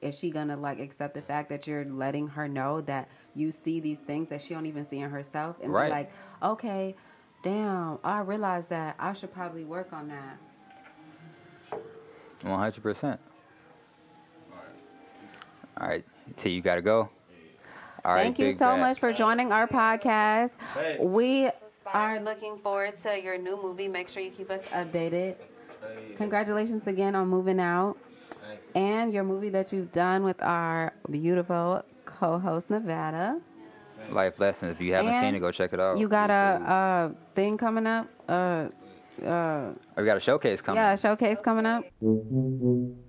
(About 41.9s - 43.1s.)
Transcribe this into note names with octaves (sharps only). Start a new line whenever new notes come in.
A2
C3
B2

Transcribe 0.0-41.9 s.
Is she gonna like accept the fact that you're letting her know that you see these things that she don't even see in herself and Right. be like, okay, damn, I realize that I should probably work on that. 100% all right t you gotta go all right Thank you so Bat. much for joining our podcast. Thanks. We This was fun. are looking forward to your new movie. Make sure you keep us updated. Congratulations again on moving out Thank and your movie that you've done with our beautiful co-host Nevada. life lessons if you haven't And seen it go check it out You got a, a thing coming up. Uh, uh, Oh, we got a showcase coming yeah, a showcase coming up.